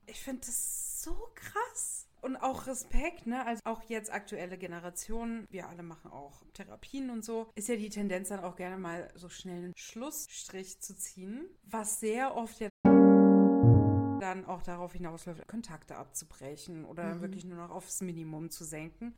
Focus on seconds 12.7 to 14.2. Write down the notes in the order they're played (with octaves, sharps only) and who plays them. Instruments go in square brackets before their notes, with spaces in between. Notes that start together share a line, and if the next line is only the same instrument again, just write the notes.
[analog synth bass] G3 [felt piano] A#3 C#4
[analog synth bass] A#2
G#2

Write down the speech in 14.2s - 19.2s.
dann auch darauf hinausläuft, Kontakte abzubrechen oder mhm. wirklich nur noch aufs Minimum zu senken.